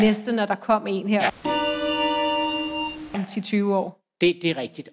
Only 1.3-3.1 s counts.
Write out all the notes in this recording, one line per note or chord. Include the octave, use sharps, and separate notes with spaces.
D4 D#4 B4 D5 A#5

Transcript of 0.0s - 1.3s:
næste, når der kom en her ja.